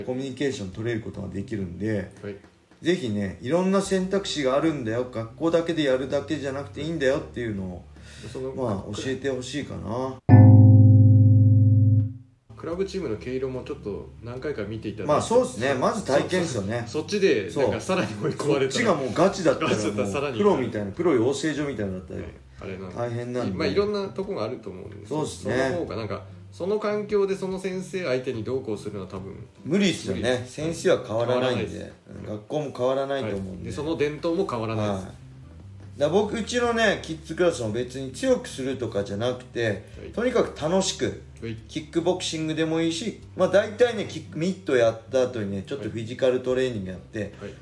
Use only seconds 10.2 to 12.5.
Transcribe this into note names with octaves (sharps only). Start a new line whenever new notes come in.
G#2 B2 C4